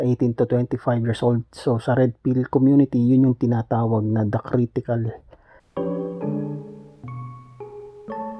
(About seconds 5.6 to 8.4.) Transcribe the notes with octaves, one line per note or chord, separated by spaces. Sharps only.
F3 C#4 D4 G4 B4 C#5
D3 G#3 D4 G#4 A4
B2 C#6
G#4
A3 C#5 A5